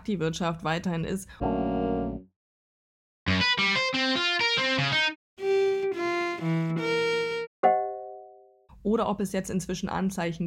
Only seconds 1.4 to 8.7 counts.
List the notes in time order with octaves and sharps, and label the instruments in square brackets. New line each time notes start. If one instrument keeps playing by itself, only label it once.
[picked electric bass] A#1 D3 A3 [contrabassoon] F#2 [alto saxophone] A#3
[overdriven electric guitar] F#2
B4
G3
C5
C4
F4
A#4
C4
C#3
D#4
[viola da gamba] G4
F4
E3
A#4
[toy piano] G4 C5 D#5 F#5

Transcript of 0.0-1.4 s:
die Wirtschaft weiterhin ist